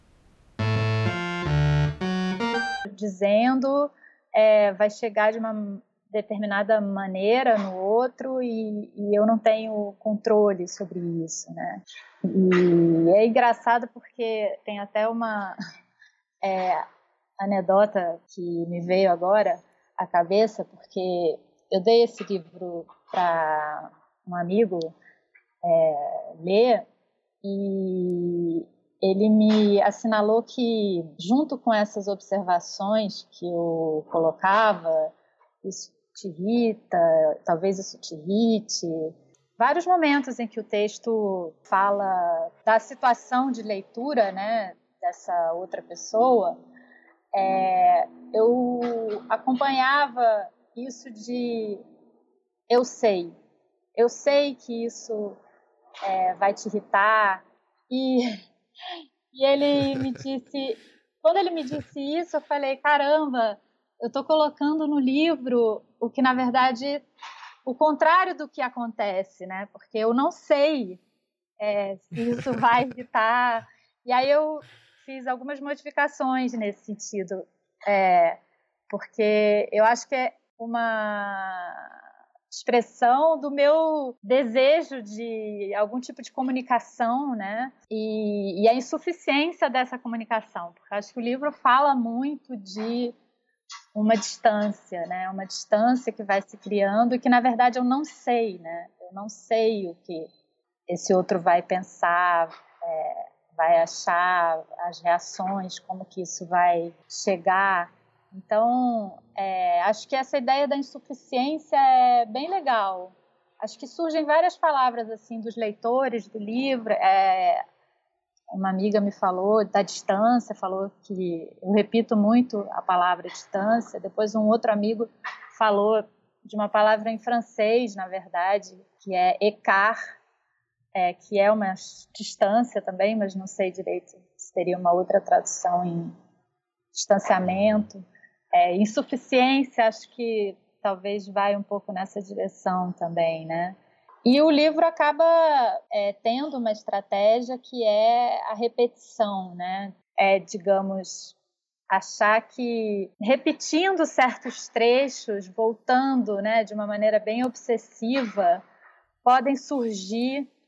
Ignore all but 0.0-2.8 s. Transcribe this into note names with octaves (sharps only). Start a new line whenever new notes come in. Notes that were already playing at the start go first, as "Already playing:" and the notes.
A2
A2
F3
D2
F#3
A#3
G5